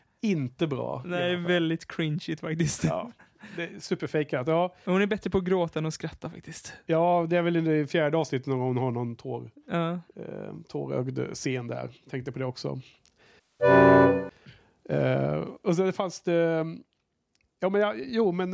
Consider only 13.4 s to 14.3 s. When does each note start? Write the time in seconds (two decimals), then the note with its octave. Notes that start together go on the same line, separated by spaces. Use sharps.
13.62 F#2 C3 B4 D5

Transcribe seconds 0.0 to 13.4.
inte bra. Nej, väldigt cringeigt faktiskt. Ja, superfejkat. Ja, Hon är bättre på att gråta än att skratta faktiskt. ja, det är väl i fjärde avsnittet när hon har någon tår, Ja. eh, tårögd scen där. Tänkte på det också.